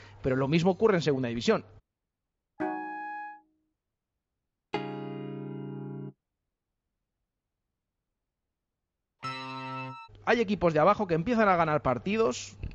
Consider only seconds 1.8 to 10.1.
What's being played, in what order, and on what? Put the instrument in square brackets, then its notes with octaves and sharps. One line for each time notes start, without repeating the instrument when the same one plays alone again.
[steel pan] D#4 F#4 [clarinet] G#5
[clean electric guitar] C#3 G3 D#4 F4 G#4
[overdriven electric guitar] C3 [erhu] A#5 [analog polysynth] E6